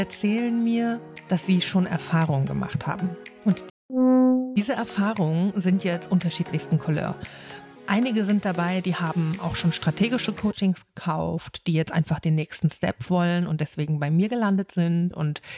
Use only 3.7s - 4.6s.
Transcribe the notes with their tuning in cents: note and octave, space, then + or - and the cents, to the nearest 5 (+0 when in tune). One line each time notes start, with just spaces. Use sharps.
C4 -40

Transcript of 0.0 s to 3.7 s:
erzählen mir, dass sie schon Erfahrungen gemacht haben. Und